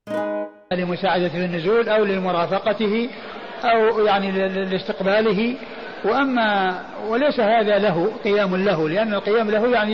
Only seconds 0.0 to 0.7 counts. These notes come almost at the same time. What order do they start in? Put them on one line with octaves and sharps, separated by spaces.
G#3 D#4 B4 G#4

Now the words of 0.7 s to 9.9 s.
لمساعدته في النزول أو لمرافقته أو يعني لاستقباله وأما وليس هذا له قيام له لأن القيام له يعني